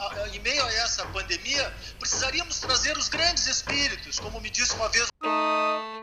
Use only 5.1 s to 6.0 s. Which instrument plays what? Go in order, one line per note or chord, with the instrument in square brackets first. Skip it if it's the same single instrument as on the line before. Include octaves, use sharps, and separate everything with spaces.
[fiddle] A3 [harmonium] D#4 [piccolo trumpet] D#6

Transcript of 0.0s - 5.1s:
em meio a essa pandemia, precisaríamos trazer os grandes espíritos, como me disse uma vez